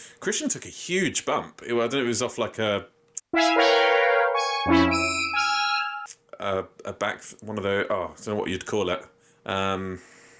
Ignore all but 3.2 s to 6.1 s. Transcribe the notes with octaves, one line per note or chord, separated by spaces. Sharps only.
E4 E5 F5 G#5
A#4 B4 C#5 F5 G5
G#5 C#6
F2 C#4 E4
E6 D7 D#7
G#5 E6 F6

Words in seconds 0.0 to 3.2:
Christian took a huge bump. It- I don't know it was off like a